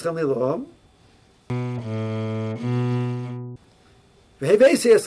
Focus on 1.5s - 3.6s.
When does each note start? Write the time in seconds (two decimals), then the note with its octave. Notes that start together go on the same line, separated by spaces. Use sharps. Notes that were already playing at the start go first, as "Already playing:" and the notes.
Already playing: B2
1.83 A2
2.59 B2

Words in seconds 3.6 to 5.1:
we have a say is